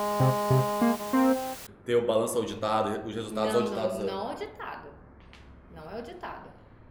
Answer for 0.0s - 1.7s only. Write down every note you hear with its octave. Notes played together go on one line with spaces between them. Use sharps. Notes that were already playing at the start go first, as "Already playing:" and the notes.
Already playing: G#3
C3
C3
A#3
G#3
A#3 C4
C4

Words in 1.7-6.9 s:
ter o balanço auditado, os resultados não, auditados. Não, não auditado. Não é auditado.